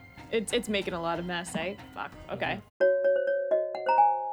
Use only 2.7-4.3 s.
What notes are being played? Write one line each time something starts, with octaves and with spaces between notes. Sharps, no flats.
F#4 C#5
C#5
C5
C#5
F#4 D#5
F#5
C5 A#5
G#5